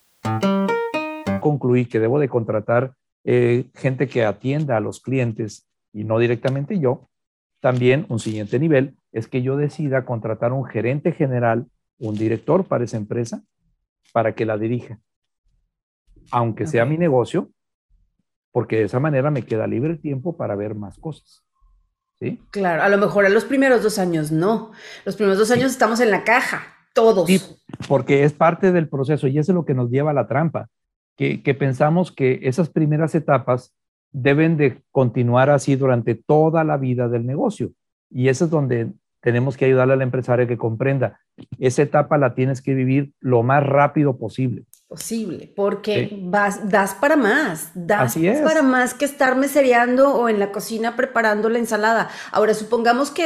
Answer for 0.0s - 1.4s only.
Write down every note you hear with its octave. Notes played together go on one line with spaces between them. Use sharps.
A2
G3
A#4
D#4
G2